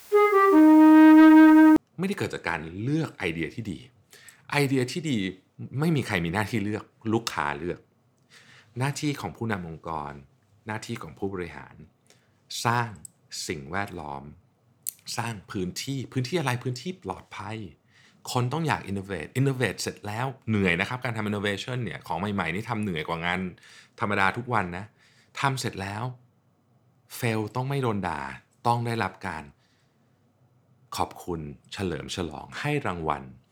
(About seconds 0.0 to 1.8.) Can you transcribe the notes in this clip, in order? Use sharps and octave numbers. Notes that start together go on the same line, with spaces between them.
G#4
G4
D#4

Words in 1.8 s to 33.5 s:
ไม่ได้เกิดจากการเลือกไอเดียที่ดีไอเดียที่ดีไม่มีใครมีหน้าที่เลือกลูกค้าเลือกหน้าที่ของผู้นำองค์กรหน้าที่ของผู้บริหารสร้างสิ่งแวดล้อมสร้างพื้นที่พื้นที่อะไรพื้นที่ปลอดภัย คนต้องอยาก innovate innovate เสร็จแล้วเหนื่อยนะครับ การทำ innovation เนี่ยของใหม่ๆนี่ทำเหนื่อยกว่างาน ธรรมดาทุกวันนะทำเสร็จแล้ว fail ต้องไม่โดนด่า ต้องได้รับการขอบคุณเฉลิมฉลองให้รางวัล